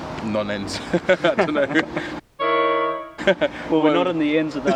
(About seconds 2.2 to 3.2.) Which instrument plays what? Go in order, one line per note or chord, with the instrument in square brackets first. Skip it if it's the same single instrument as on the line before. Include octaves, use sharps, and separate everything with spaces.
[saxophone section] D#3 E4 C#5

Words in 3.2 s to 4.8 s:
Well, we're not in the ends of that.